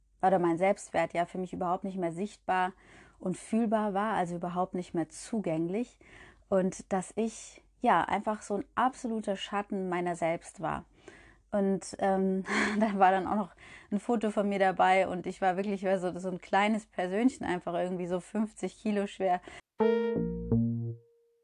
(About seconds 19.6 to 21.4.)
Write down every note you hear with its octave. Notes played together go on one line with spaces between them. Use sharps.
A3 A#4
A#1
A#2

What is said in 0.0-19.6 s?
oder mein Selbstwert ja für mich überhaupt nicht mehr sichtbar und fühlbar war, also überhaupt nicht mehr zugänglich und dass ich ja einfach so ein absoluter Schatten meiner selbst war. Und ähm, da war dann auch noch ein Foto von mir dabei und ich war wirklich war so, so ein kleines Persönchen, einfach irgendwie so 50 Kilo schwer